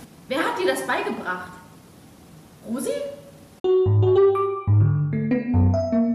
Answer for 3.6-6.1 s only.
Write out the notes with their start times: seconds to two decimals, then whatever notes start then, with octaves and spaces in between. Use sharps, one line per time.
3.64 F#4
3.86 G#2
4.03 F#4
4.16 G4
4.35 D6
4.68 G#2
4.80 D3
5.13 A3
5.31 B3
5.54 F#2
5.74 E5
5.92 A#3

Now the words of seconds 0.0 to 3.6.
Wer hat dir das beigebracht? Rosi?